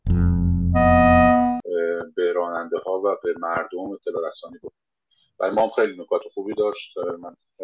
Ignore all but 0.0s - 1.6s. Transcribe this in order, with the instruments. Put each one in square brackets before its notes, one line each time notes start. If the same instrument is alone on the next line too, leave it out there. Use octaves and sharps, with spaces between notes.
[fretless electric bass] E1 F2
[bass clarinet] B3 [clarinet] D#5